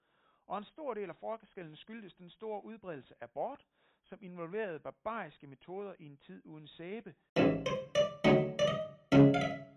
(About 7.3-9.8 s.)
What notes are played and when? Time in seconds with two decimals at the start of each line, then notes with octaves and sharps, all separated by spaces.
7.37 A1 G#2 E3
7.66 C5
7.95 D5
8.25 D#2 D3 F#3 A3 D#5
8.59 D5
8.68 D#5
9.12 C#2 C#3 F3 G#3 E5
9.34 F5
9.41 E5